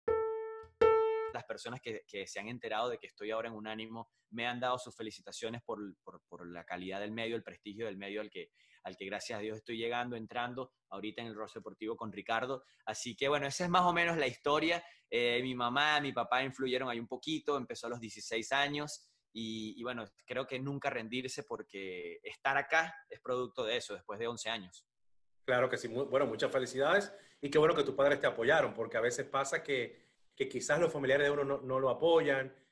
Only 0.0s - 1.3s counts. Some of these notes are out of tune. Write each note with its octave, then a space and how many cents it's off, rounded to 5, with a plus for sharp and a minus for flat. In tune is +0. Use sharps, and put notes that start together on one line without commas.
A4 +10
A4 +10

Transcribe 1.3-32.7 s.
las personas que, que se han enterado de que estoy ahora en un ánimo me han dado sus felicitaciones por, por, por, la calidad del medio, el prestigio del medio al que, al que gracias a Dios estoy llegando, entrando ahorita en el rostro deportivo con Ricardo. Así que bueno, esa es más o menos la historia. Eh, mi mamá, mi papá influyeron ahí un poquito, empezó a los 16 años y, bueno, creo que nunca rendirse porque estar acá es producto de eso, después de 11 años. Claro que sí, bueno, muchas felicidades y qué bueno que tus padres te apoyaron, porque a veces pasa que, que quizás los familiares de uno no, no lo apoyan.